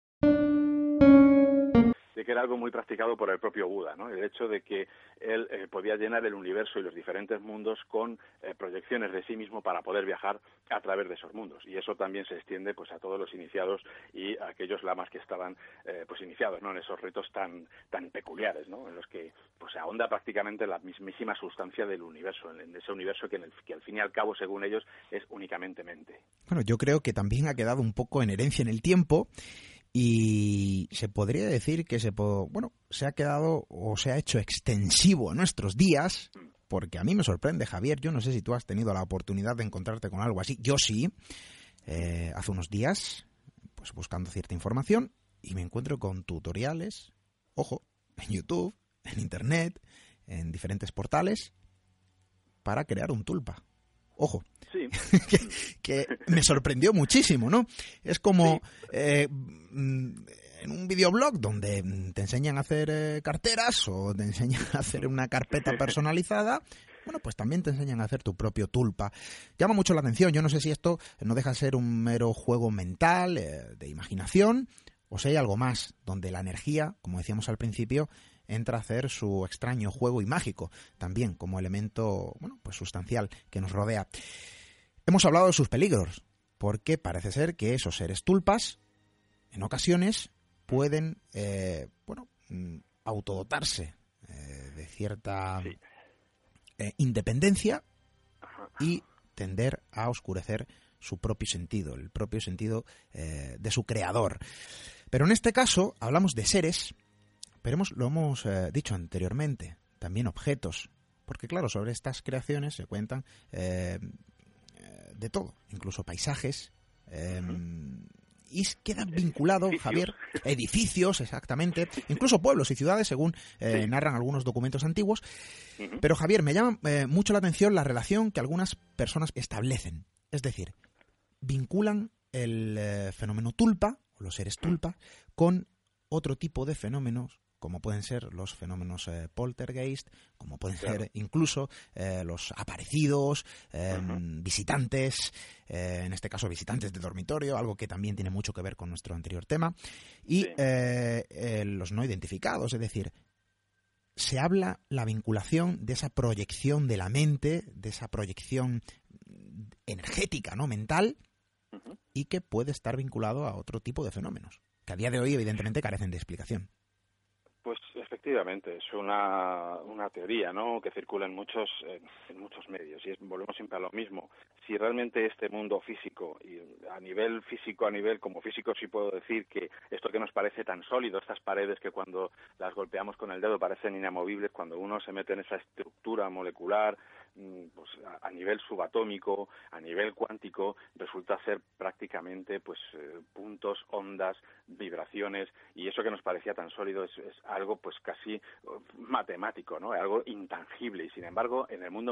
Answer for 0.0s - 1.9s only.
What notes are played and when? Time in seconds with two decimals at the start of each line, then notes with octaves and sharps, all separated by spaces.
0.23 D4
1.01 C#4
1.75 A#3